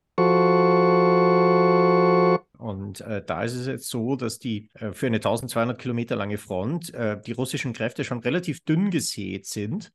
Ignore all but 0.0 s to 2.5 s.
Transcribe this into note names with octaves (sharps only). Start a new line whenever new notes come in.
F3 F#4 A4 C5 C#6